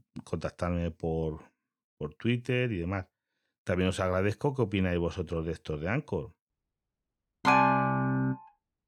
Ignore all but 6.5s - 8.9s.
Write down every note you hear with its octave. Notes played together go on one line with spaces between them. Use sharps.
C2 C3 D5 G#5 A5 C6